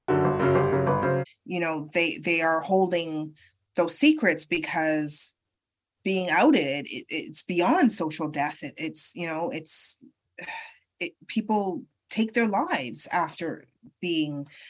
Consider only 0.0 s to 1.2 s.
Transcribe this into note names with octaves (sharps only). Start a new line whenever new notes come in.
F#2 D3 F#4
G1
F#2 C#3 F#3
G1 G4
F#2 C#3 F#3
G1 B4
C#3 F#3 C5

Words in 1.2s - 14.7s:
you know they they are holding those secrets because being outed it, it's beyond social death. It, it's you know it's it, people take their lives after being